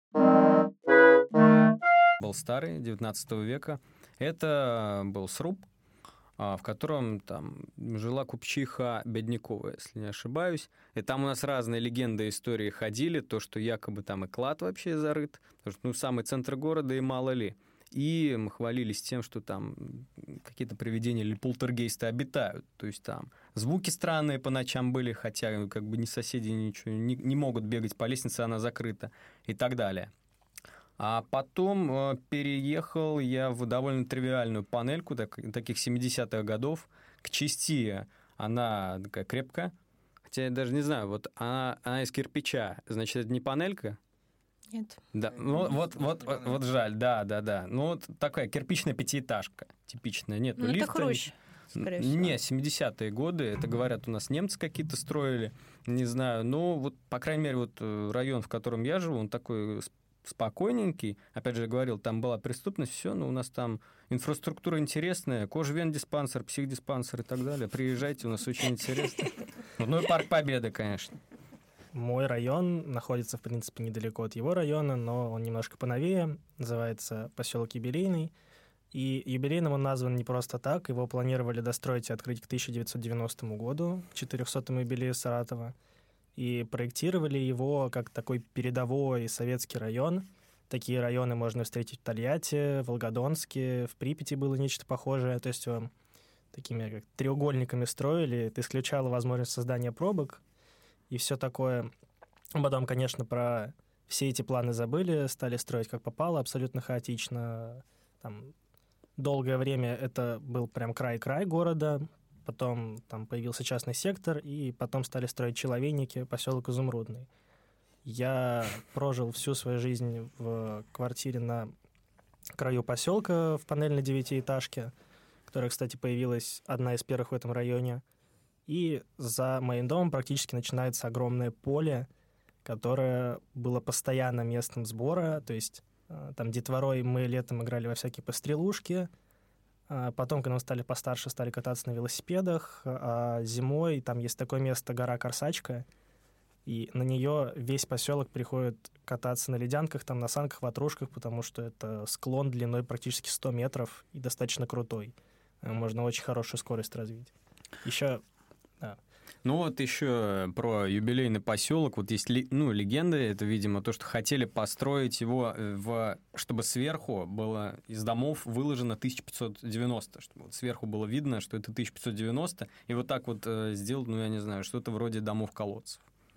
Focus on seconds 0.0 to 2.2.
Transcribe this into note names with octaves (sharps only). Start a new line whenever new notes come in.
D#3 F3 G3 G#3 C4
C#3 E4 G#4 B4
D#3 A3
F5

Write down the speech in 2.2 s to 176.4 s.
был старый, 19 века. Это был сруб, в котором там жила купчиха Беднякова, если не ошибаюсь. И там у нас разные легенды и истории ходили, то, что якобы там и клад вообще зарыт, потому что, ну, самый центр города, и мало ли. И мы хвалились тем, что там какие-то привидения или полтергейсты обитают. То есть там звуки странные по ночам были, хотя как бы ни соседи ничего не, не могут бегать по лестнице, она закрыта и так далее. А потом э, переехал я в довольно тривиальную панельку так, таких 70-х годов. К части она такая крепкая. Хотя я даже не знаю, вот она, она из кирпича. Значит, это не панелька? Нет. Да, ну вот, вот, вот, вот жаль, да, да, да. Ну вот такая кирпичная пятиэтажка, типичная. Нет, ну, лифта... это хрущ. Не, 70-е годы, это говорят, у нас немцы какие-то строили, не знаю, но вот, по крайней мере, вот э, район, в котором я живу, он такой спокойненький. Опять же, я говорил, там была преступность, все, но у нас там инфраструктура интересная, кожвен-диспансер, психдиспансер и так далее. Приезжайте, у нас очень интересно. Ну и парк Победы, конечно. Мой район находится, в принципе, недалеко от его района, но он немножко поновее, называется поселок Юбилейный. И юбилейным он назван не просто так, его планировали достроить и открыть к 1990 году, к 400-му юбилею Саратова и проектировали его как такой передовой советский район. Такие районы можно встретить в Тольятти, в Волгодонске, в Припяти было нечто похожее. То есть э, такими как треугольниками строили, это исключало возможность создания пробок и все такое. Потом, конечно, про все эти планы забыли, стали строить как попало, абсолютно хаотично. Там долгое время это был прям край-край города, потом там появился частный сектор, и потом стали строить человейники, поселок Изумрудный. Я прожил всю свою жизнь в квартире на краю поселка в панельной девятиэтажке, которая, кстати, появилась одна из первых в этом районе. И за моим домом практически начинается огромное поле, которое было постоянно местом сбора, то есть э, там детворой мы летом играли во всякие пострелушки, потом, когда мы стали постарше, стали кататься на велосипедах. А зимой там есть такое место, гора Корсачка, и на нее весь поселок приходит кататься на ледянках, там на санках, ватрушках, потому что это склон длиной практически 100 метров и достаточно крутой. Можно очень хорошую скорость развить. Еще да. Ну вот еще про юбилейный поселок. Вот есть ну, легенда, это, видимо, то, что хотели построить его, э, в, чтобы сверху было из домов выложено 1590, чтобы вот сверху было видно, что это 1590, и вот так вот э, сделать, ну, я не знаю, что-то вроде домов-колодцев.